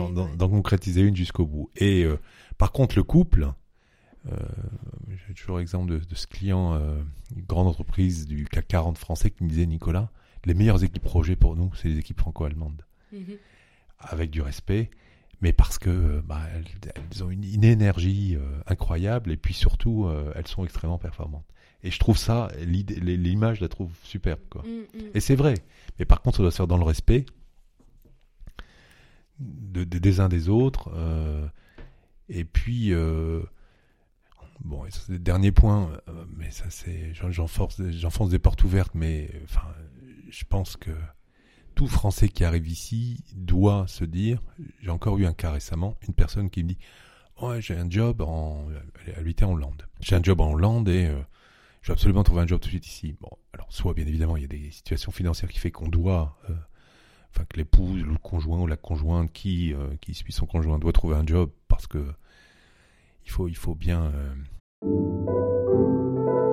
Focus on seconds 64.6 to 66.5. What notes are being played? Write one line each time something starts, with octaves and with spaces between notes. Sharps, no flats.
G1 F2 E3 G3 D4 A4
B4
G4
C2 C3 F3 B3 A4
A4
B4
A4